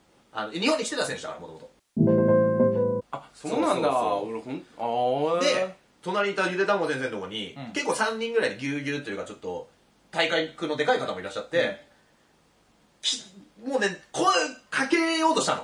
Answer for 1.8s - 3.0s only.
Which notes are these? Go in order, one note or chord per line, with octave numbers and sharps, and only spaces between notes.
A2 E3 G3
C5
C5
C5
A2 G3 C5
B4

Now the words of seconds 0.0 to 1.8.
あの、日本に来てた選手だから、もともと。